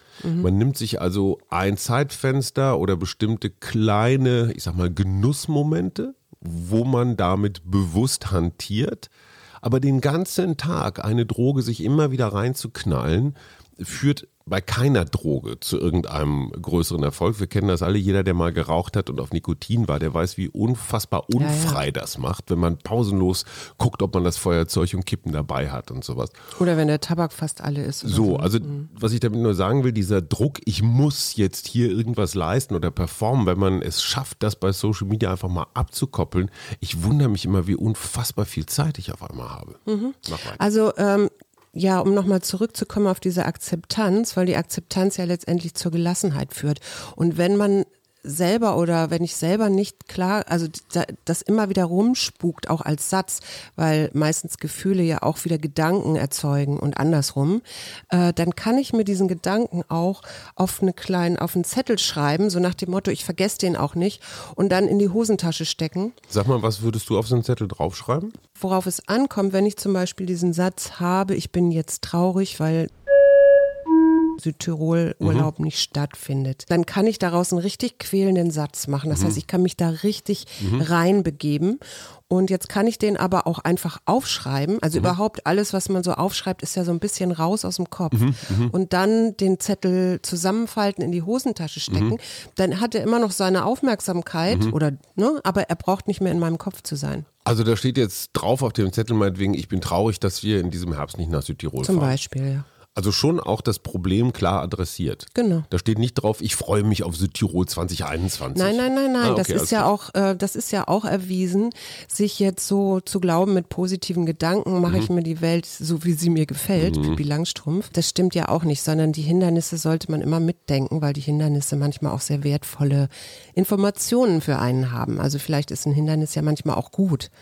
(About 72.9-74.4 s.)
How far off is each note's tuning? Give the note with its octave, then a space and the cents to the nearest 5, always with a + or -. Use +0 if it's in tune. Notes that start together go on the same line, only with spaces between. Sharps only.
C#5 +15
E4 -45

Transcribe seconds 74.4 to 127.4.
Südtirol Urlaub mhm. nicht stattfindet, dann kann ich daraus einen richtig quälenden Satz machen. Das mhm. heißt, ich kann kann mich da richtig Mhm. reinbegeben. Und jetzt kann ich den aber auch einfach aufschreiben. Also Mhm. überhaupt alles, was man so aufschreibt, ist ja so ein bisschen raus aus dem Kopf. Mhm, Und dann den Zettel zusammenfalten, in die Hosentasche stecken. Mhm. Dann hat er immer noch seine Aufmerksamkeit oder, ne, aber er braucht nicht mehr in meinem Kopf zu sein. Also da steht jetzt drauf auf dem Zettel meinetwegen, ich bin traurig, dass wir in diesem Herbst nicht nach Südtirol Zum fahren. Beispiel, ja. Also schon auch das Problem klar adressiert. Genau. Da steht nicht drauf, ich freue mich auf Südtirol 2021. Nein, nein, nein, nein. Ah, okay, das ist ja klar. auch, äh, das ist ja auch erwiesen, sich jetzt so zu glauben mit positiven Gedanken mache ich Mhm. mir die Welt so wie sie mir gefällt, Pippi Langstrumpf. Das stimmt ja auch nicht, sondern die Hindernisse sollte man immer mitdenken, weil die Hindernisse manchmal auch sehr wertvolle Informationen für einen haben. Also vielleicht ist ein Hindernis ja manchmal auch gut.